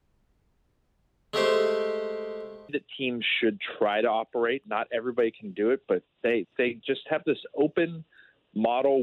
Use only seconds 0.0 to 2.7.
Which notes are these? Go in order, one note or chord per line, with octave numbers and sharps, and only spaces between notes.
G#3 A3 G4 C5